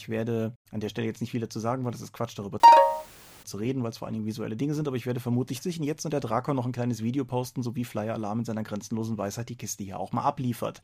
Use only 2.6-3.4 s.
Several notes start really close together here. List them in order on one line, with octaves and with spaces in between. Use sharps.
A#5 G5 D#5 C#5